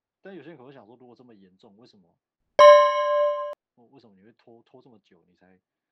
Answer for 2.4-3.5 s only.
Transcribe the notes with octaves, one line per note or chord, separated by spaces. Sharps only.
D5 C6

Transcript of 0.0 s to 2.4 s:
但有些人可能会想说，如果这么严重，为什么